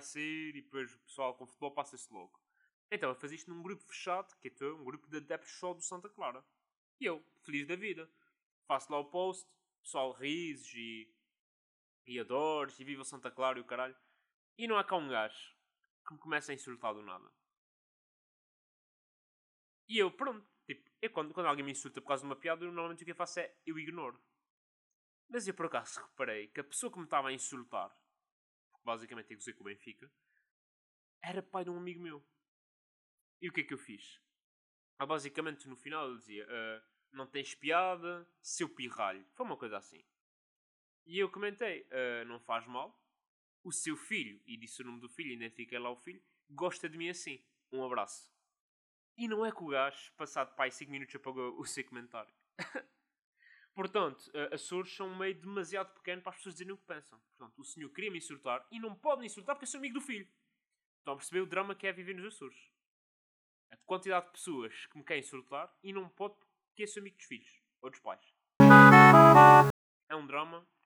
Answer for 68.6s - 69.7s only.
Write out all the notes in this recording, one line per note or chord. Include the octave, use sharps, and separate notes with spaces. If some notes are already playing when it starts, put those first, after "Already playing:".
Already playing: C#3 G#3 C#4
G#4 B4
F#4 A4
E4 G#4
D4 F#4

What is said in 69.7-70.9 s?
É um drama,